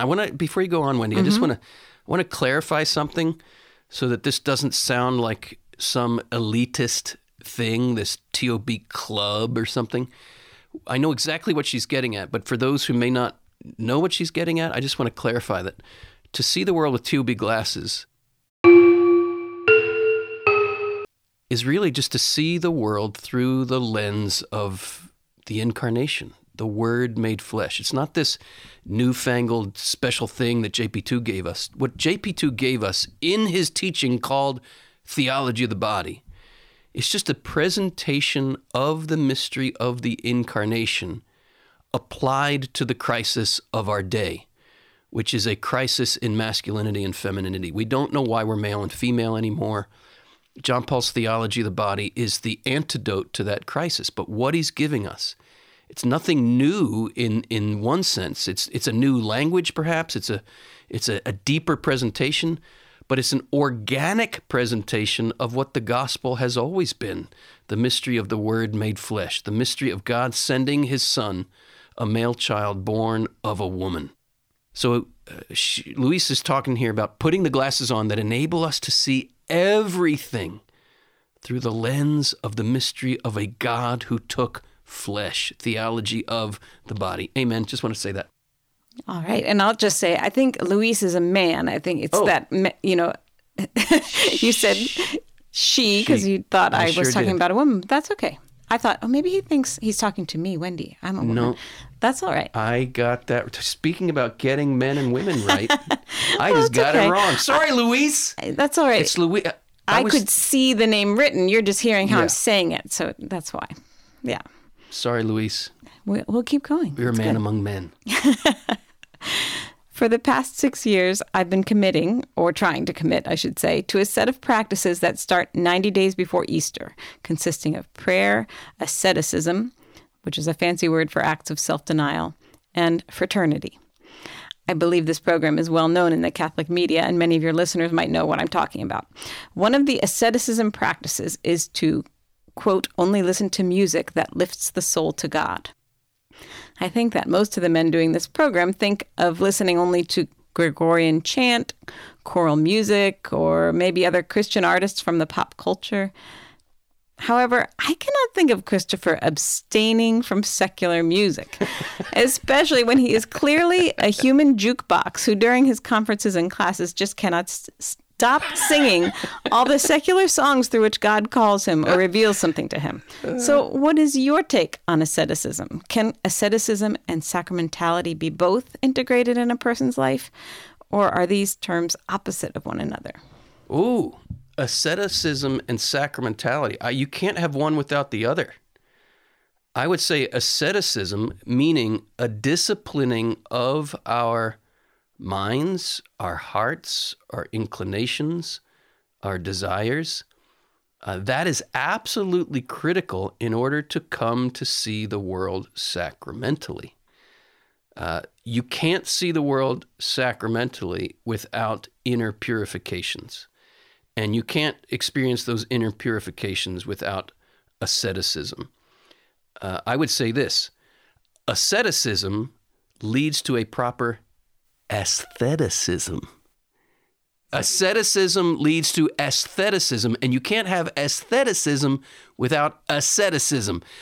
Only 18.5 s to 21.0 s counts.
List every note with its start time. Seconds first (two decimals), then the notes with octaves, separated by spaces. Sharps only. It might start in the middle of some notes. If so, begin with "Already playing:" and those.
18.64 F4
19.68 A4
20.47 G#4